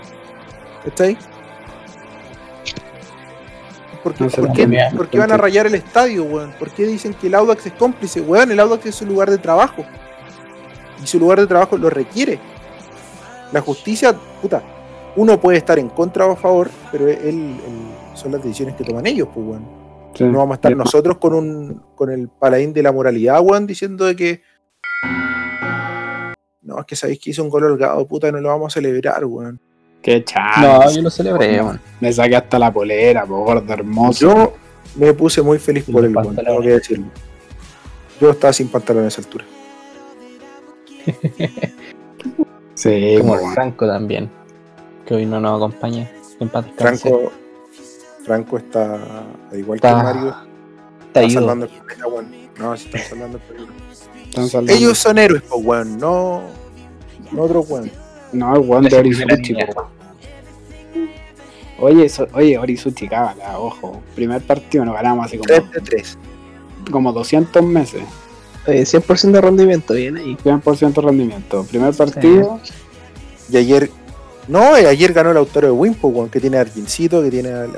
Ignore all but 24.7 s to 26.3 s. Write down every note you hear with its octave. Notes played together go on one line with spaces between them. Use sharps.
F6 B6 C#7
F2 B2 F#6
A#2 F3 C#4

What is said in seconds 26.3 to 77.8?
no, es que sabéis que hizo un gol holgado, puta, no lo vamos a celebrar, weón. Qué chato. No, yo lo celebré, weón. Me saqué hasta la polera, po, gordo hermoso. Yo me puse muy feliz por el weón, tengo que decirlo. Yo estaba sin pantalón a esa altura. Sí, Como. Franco también, que hoy no nos acompaña. En paz descanse. Franco, Franco está, al igual que Está- Mario, está está salvando el planeta, weón. No, sí están salvando el planeta. Están salvando. Ellos son héroes, pues, weón, no, no otros weón. No, el weón de Orisuchi. Oye, eso, oye, Orisuchi, cábala, ojo. Primer partido nos ganamos hace como, 3 de 3. como 200 meses. Eh, 100% de rendimiento, bien ahí. 100% rendimiento. Primer partido, Y ayer, no, eh, ayer ganó el autor de Wimpo, que tiene a Argincito, que tiene al